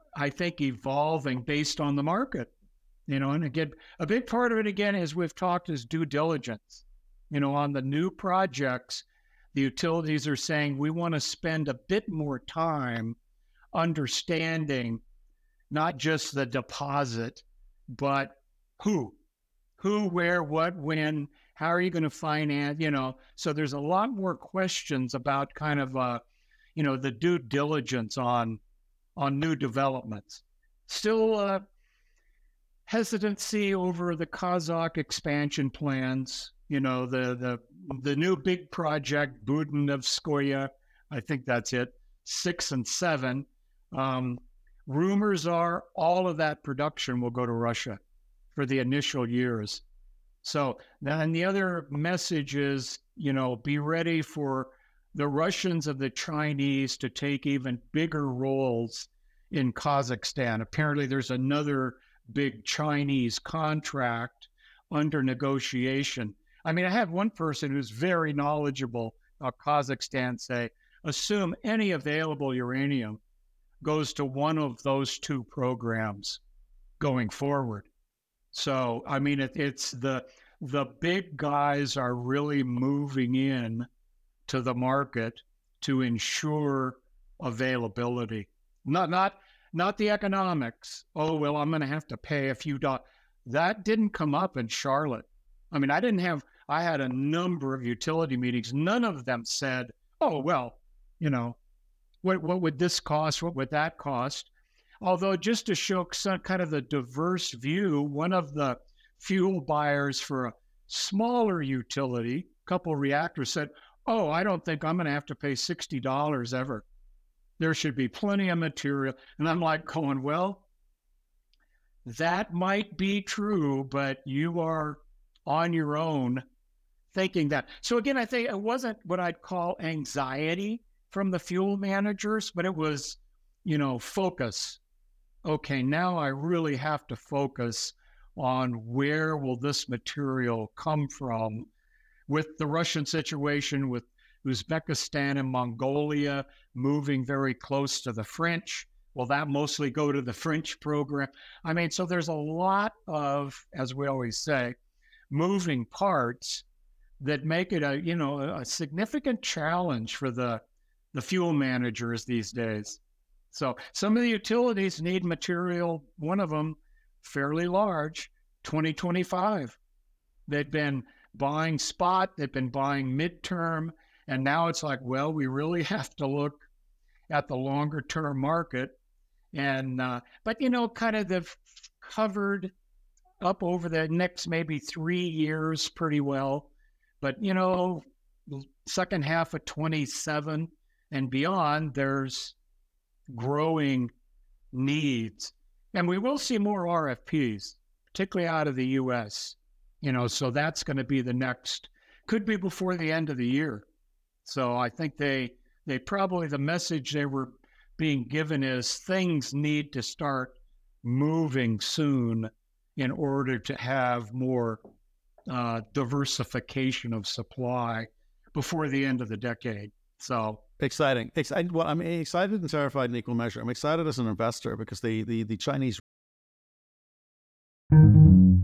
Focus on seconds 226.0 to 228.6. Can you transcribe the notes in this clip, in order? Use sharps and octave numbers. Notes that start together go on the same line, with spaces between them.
D#3
G#2
D#3
F#2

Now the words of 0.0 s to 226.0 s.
I think evolving based on the market. You know, and again, a big part of it again, as we've talked, is due diligence. You know, on the new projects, the utilities are saying we want to spend a bit more time understanding not just the deposit, but who, who, where, what, when, how are you going to finance? You know, so there's a lot more questions about kind of, uh, you know, the due diligence on on new developments. Still, uh, hesitancy over the Kazakh expansion plans. You know, the the the new big project, Budenovskoye. I think that's it. Six and seven Um, rumors are all of that production will go to Russia for the initial years. So then the other message is, you know, be ready for the Russians of the Chinese to take even bigger roles in Kazakhstan. Apparently, there's another big Chinese contract under negotiation. I mean, I had one person who's very knowledgeable about Kazakhstan say, assume any available uranium goes to one of those two programs going forward. So, I mean, it, it's the the big guys are really moving in to the market to ensure availability. Not not not the economics. Oh well, I'm going to have to pay a few dollars. That didn't come up in Charlotte. I mean, I didn't have. I had a number of utility meetings. None of them said, "Oh well, you know, what what would this cost? What would that cost?" Although, just to show some kind of the diverse view, one of the fuel buyers for a smaller utility, couple reactors, said, "Oh, I don't think I'm going to have to pay sixty dollars ever. There should be plenty of material." And I'm like, going, "Well, that might be true, but you are on your own." Thinking that. So again, I think it wasn't what I'd call anxiety from the fuel managers, but it was, you know, focus okay, now I really have to focus on where will this material come from with the Russian situation, with Uzbekistan and Mongolia moving very close to the French. Will that mostly go to the French program? I mean, so there's a lot of, as we always say, moving parts that make it a you know a significant challenge for the the fuel managers these days. So some of the utilities need material, one of them fairly large, 2025. They've been buying spot, they've been buying midterm, and now it's like, well, we really have to look at the longer term market. And, uh, but, you know, kind of they've covered up over the next maybe three years pretty well. But, you know, second half of 27 and beyond, there's growing needs. And we will see more RFPs, particularly out of the US. You know, so that's going to be the next, could be before the end of the year. So I think they they probably the message they were being given is things need to start moving soon in order to have more uh, diversification of supply before the end of the decade. So Exciting. Well, I'm excited and terrified in equal measure. I'm excited as an investor because the the, the Chinese,